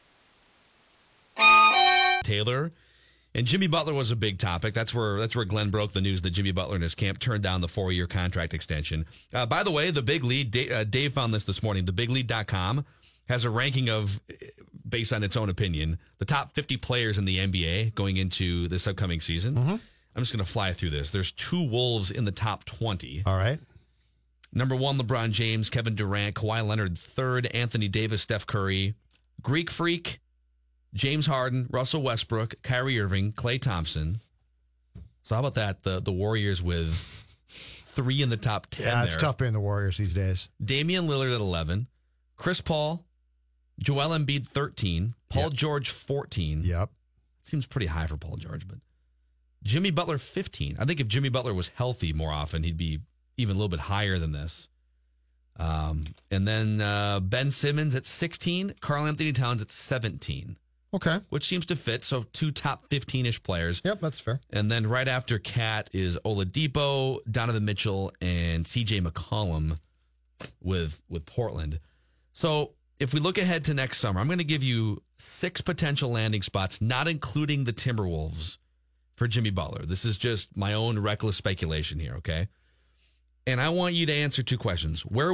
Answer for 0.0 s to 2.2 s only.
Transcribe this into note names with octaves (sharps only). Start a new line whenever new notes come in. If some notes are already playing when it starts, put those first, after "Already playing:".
A3 D#6
F#4 G5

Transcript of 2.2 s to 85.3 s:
Taylor. And Jimmy Butler was a big topic. That's where that's where Glenn broke the news that Jimmy Butler and his camp turned down the four year contract extension. Uh, by the way, the big lead, Dave, uh, Dave found this this morning. The TheBigLead.com has a ranking of, based on its own opinion, the top 50 players in the NBA going into this upcoming season. I'm just going to fly through this. There's two Wolves in the top 20. All right. Number one, LeBron James, Kevin Durant, Kawhi Leonard, third, Anthony Davis, Steph Curry, Greek Freak, James Harden, Russell Westbrook, Kyrie Irving, Klay Thompson. So how about that? The the Warriors with three in the top ten. Yeah, it's there. tough being the Warriors these days. Damian Lillard at eleven, Chris Paul, Joel Embiid thirteen, Paul George fourteen. Yep, seems pretty high for Paul George, but Jimmy Butler fifteen. I think if Jimmy Butler was healthy more often, he'd be even a little bit higher than this. Um, and then uh, Ben Simmons at sixteen, Karl-Anthony Towns at seventeen. Okay. Which seems to fit. So two top 15 ish players. Yep, that's fair. And then right after KAT is Oladipo, Donovan Mitchell, and CJ McCollum with with Portland. So if we look ahead to next summer, I'm going to give you six potential landing spots, not including the Timberwolves for Jimmy Butler. This is just my own reckless speculation here, okay? And I want you to answer two questions. Where